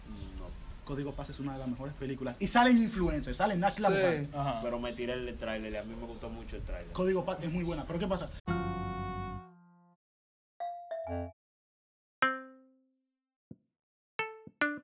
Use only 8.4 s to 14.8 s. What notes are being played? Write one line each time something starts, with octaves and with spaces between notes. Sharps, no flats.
G1 F#2 F3 F#4 F6
F5
E5
F2 G#5
C4
A4
D4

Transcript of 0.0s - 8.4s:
No. Código Paz es una de las mejores películas. Y salen influencers, salen Nash Sí. Pero me tiré el tráiler a mí me gustó mucho el tráiler. Código Paz es muy buena. Pero ¿qué pasa?